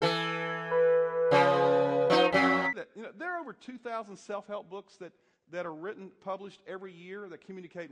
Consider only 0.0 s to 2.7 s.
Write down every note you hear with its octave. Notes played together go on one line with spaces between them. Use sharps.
E3 A4
B4
C#3 F3
F3 D#4
F2 F#3 B6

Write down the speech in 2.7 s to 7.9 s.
that. You know, there are over 2,000 self help books that, that are written, published every year that communicate